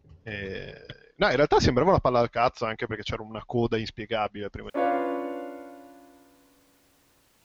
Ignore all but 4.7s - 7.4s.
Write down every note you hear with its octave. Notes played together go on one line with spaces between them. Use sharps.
C#4 D4 F4 B4 C#5 F5